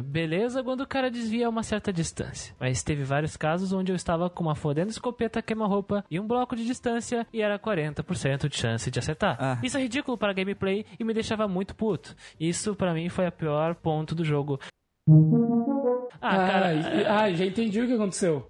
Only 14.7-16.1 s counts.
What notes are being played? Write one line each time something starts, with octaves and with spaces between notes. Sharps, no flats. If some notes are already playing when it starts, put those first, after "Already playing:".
D#3
A#3
A#3
C#4
B3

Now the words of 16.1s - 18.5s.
Ah, Ah, cara. e- ah, já entendi o que aconteceu.